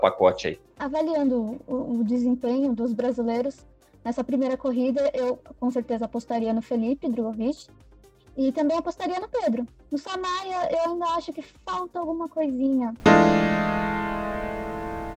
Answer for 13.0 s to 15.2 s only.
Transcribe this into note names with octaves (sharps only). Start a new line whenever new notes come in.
E3 G#3 A3 D4 F4 D#5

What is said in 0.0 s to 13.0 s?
pacote aí? Avaliando o, desempenho dos brasileiros, nessa primeira corrida, eu com certeza apostaria no Felipe Drogovic, e também apostaria no Pedro. No Samaia, eu ainda acho que falta alguma coisinha